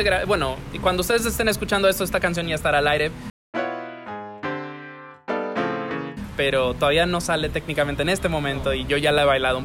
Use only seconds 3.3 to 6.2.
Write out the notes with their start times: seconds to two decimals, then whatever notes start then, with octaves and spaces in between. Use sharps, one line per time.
3.54 B2 E4 F4 B4 C#5 F#5
4.06 G#2 G#4
4.43 D3 C4 G4 C5
5.28 G3 B3 D#4 A4 D5 F5
5.55 A2 C#3 F3 C4 F4 A4
5.89 C#3 E3 A#3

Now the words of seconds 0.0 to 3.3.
gra- Bueno, y cuando ustedes estén escuchando esto, esta canción ya estará al aire,